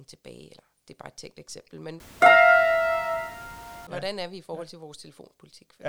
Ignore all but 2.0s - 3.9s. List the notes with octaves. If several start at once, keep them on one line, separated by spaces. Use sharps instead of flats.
E5 F5 A#5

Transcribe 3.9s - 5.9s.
hvordan er vi i forhold til vores telefonpolitik, for ja.